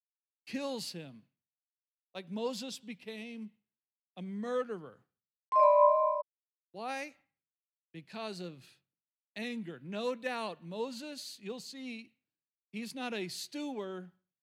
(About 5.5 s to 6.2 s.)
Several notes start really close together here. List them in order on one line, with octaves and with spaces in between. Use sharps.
C6 D#5 D5 B5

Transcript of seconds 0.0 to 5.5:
kills him. Like Moses became a murderer.